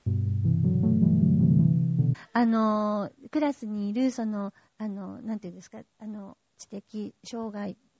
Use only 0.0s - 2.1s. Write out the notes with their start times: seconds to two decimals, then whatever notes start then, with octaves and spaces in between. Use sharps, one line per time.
0.06 G2 B2
0.25 G2
0.44 C3 E3
0.64 D3 F#3
0.83 F#3 A3
1.02 E3 G3
1.22 D3 F#3
1.40 C3 E3
1.51 D3
1.59 C3 E3
1.98 B2 D3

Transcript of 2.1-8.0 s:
あの、クラスにいるその、あの、なんていうんですか、あの、知的障害